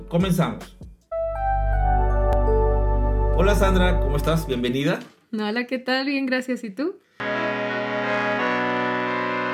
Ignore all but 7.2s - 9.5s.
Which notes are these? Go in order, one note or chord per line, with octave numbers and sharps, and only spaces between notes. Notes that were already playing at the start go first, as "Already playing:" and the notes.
Already playing: B2 G#3 C#4
E4
F#4
C5
B2 F#3 B3 D4 C#5
C5